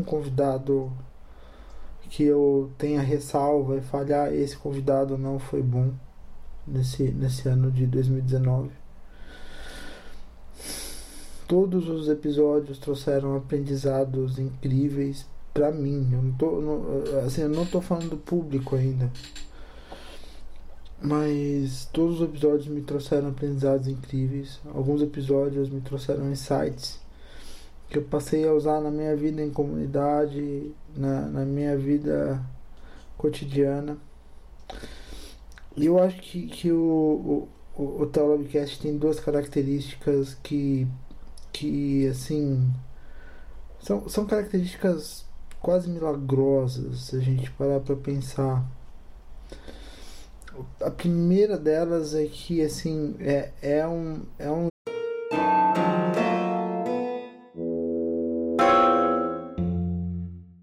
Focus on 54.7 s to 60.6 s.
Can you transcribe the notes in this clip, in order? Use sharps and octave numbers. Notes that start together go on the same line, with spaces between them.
A#4
F#2 E3 D#4 A5
D#3 F3 F#3 G#3
F#3 A3 A#3 F4 D#5 E5
B3
E2
C4 F4 C#5 E6
F2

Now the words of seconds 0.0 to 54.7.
convidado que eu tenha ressalva e falhar, esse convidado não foi bom nesse, nesse ano de 2019. Todos os episódios trouxeram aprendizados incríveis para mim. Eu não tô, não, assim, eu não tô falando do público ainda. Mas todos os episódios me trouxeram aprendizados incríveis. Alguns episódios me trouxeram insights que eu passei a usar na minha vida em comunidade, na, na minha vida cotidiana. E eu acho que, que o, o, o Teologcast tem duas características que, que assim, são, são características quase milagrosas se a gente parar para pensar. A primeira delas é que assim é, é, um, é um